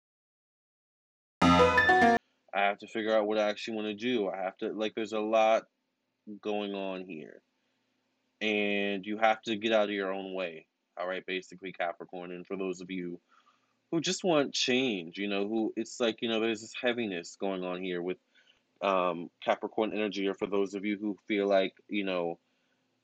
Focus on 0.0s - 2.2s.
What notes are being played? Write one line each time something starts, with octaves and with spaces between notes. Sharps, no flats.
F2
B4
A6
F#4
A#3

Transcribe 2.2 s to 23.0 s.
I have to figure out what I actually want to do. I have to like there's a lot going on here. And you have to get out of your own way. All right, basically Capricorn. And for those of you who just want change, you know, who it's like, you know, there's this heaviness going on here with um, Capricorn energy, or for those of you who feel like, you know,